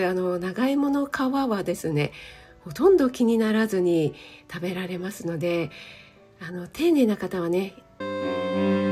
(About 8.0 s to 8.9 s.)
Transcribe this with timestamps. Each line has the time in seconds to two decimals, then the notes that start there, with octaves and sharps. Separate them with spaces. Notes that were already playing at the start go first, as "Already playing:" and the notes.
Already playing: G2 G3 C5
8.21 F#2 F#3
8.53 G2 G3